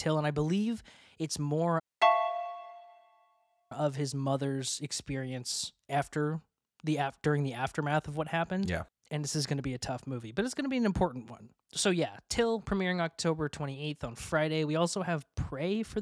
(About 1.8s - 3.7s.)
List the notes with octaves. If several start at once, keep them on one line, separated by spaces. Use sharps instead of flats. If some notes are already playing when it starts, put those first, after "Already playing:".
E5 F5 A5 C#6